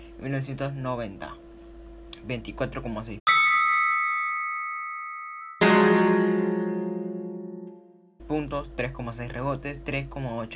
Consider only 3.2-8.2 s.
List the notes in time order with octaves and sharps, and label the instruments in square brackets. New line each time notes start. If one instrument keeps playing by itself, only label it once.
[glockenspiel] D#6 E6 B6 C#7
[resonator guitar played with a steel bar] F3 F#3 G#3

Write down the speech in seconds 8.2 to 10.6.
puntos, 3,6 rebotes, 3,8